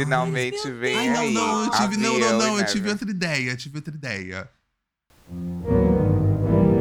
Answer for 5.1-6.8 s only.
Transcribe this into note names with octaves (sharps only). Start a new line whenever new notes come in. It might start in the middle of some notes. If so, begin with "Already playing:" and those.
F2
A1 D2 F#3 A#3 B3
G#1 G2 D3 D#3
F1 A#1 E3 G3 A#3 B3